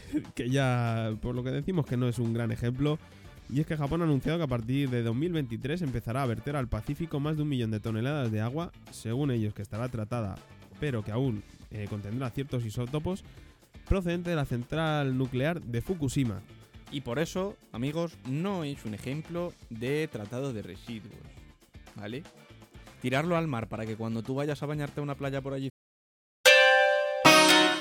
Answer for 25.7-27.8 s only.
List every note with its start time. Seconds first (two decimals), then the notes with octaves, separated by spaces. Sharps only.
26.46 C5 D5 G5
27.25 F#3 D#4
27.49 F4 F#5